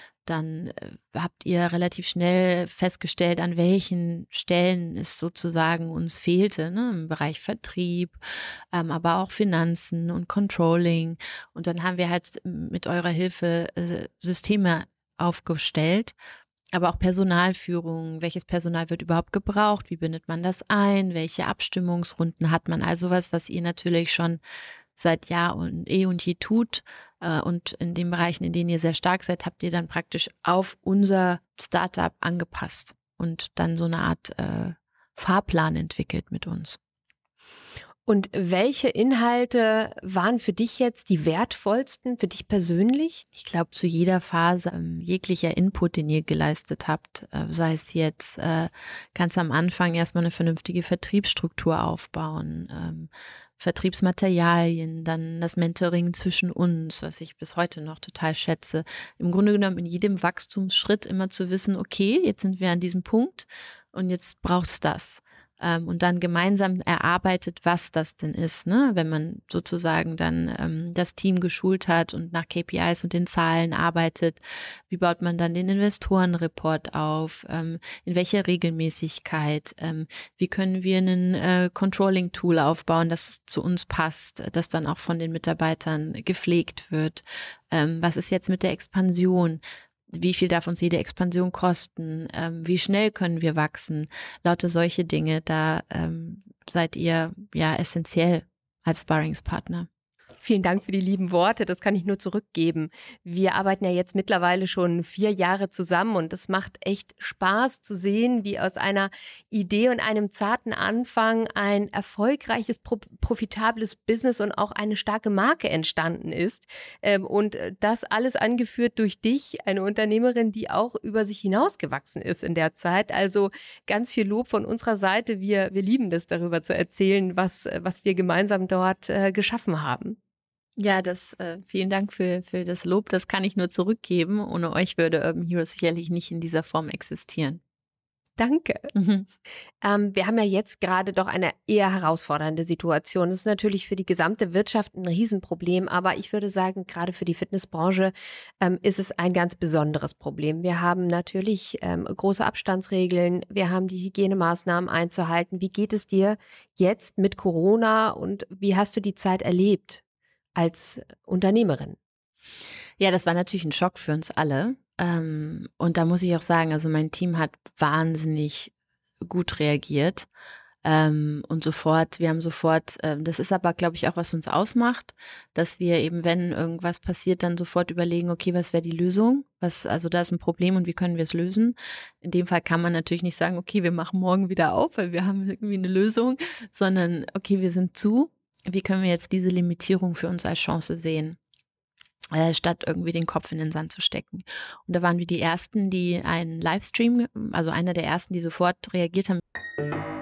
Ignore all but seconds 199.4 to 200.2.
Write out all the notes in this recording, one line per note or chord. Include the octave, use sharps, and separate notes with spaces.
A#6
D3
G#1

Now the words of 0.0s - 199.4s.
dann äh, habt ihr relativ schnell festgestellt, an welchen Stellen es sozusagen uns fehlte, ne? im Bereich Vertrieb, ähm, aber auch Finanzen und Controlling. Und dann haben wir halt mit eurer Hilfe äh, Systeme aufgestellt, aber auch Personalführung, welches Personal wird überhaupt gebraucht, wie bindet man das ein, welche Abstimmungsrunden hat man, also was, was ihr natürlich schon seit Jahr und eh und je tut. Äh, und in den Bereichen, in denen ihr sehr stark seid, habt ihr dann praktisch auf unser Startup angepasst und dann so eine Art äh, Fahrplan entwickelt mit uns. Und welche Inhalte waren für dich jetzt die wertvollsten, für dich persönlich? Ich glaube, zu jeder Phase ähm, jeglicher Input, den ihr geleistet habt, äh, sei es jetzt äh, ganz am Anfang erstmal eine vernünftige Vertriebsstruktur aufbauen, ähm, Vertriebsmaterialien, dann das Mentoring zwischen uns, was ich bis heute noch total schätze. Im Grunde genommen in jedem Wachstumsschritt immer zu wissen, okay, jetzt sind wir an diesem Punkt und jetzt braucht's das. Ähm, und dann gemeinsam erarbeitet, was das denn ist, ne? wenn man sozusagen dann ähm, das Team geschult hat und nach KPIs und den Zahlen arbeitet, wie baut man dann den Investorenreport auf, ähm, in welcher Regelmäßigkeit, ähm, wie können wir einen äh, Controlling-Tool aufbauen, das zu uns passt, das dann auch von den Mitarbeitern gepflegt wird, ähm, was ist jetzt mit der Expansion, wie viel darf uns jede Expansion kosten, ähm, wie schnell können wir wachsen, lauter solche Dinge, da ähm, seid ihr ja essentiell als Sparringspartner. Vielen Dank für die lieben Worte. Das kann ich nur zurückgeben. Wir arbeiten ja jetzt mittlerweile schon vier Jahre zusammen und es macht echt Spaß zu sehen, wie aus einer Idee und einem zarten Anfang ein erfolgreiches, profitables Business und auch eine starke Marke entstanden ist. Ähm, und das alles angeführt durch dich, eine Unternehmerin, die auch über sich hinausgewachsen ist in der Zeit. Also ganz viel Lob von unserer Seite. Wir, wir lieben das, darüber zu erzählen, was, was wir gemeinsam dort äh, geschaffen haben. Ja, das äh, vielen Dank für, für das Lob. Das kann ich nur zurückgeben. Ohne euch würde Urban Heroes sicherlich nicht in dieser Form existieren. Danke. Mhm. Ähm, wir haben ja jetzt gerade doch eine eher herausfordernde Situation. Das ist natürlich für die gesamte Wirtschaft ein Riesenproblem, aber ich würde sagen, gerade für die Fitnessbranche ähm, ist es ein ganz besonderes Problem. Wir haben natürlich ähm, große Abstandsregeln, wir haben die Hygienemaßnahmen einzuhalten. Wie geht es dir jetzt mit Corona und wie hast du die Zeit erlebt? Als Unternehmerin? Ja, das war natürlich ein Schock für uns alle. Ähm, und da muss ich auch sagen, also mein Team hat wahnsinnig gut reagiert. Ähm, und sofort, wir haben sofort, ähm, das ist aber, glaube ich, auch, was uns ausmacht, dass wir eben, wenn irgendwas passiert, dann sofort überlegen, okay, was wäre die Lösung? Was, also da ist ein Problem und wie können wir es lösen? In dem Fall kann man natürlich nicht sagen, okay, wir machen morgen wieder auf, weil wir haben irgendwie eine Lösung, sondern okay, wir sind zu wie können wir jetzt diese Limitierung für uns als Chance sehen? Äh, statt irgendwie den Kopf in den Sand zu stecken. Und da waren wir die ersten, die einen Livestream, also einer der ersten, die sofort reagiert haben.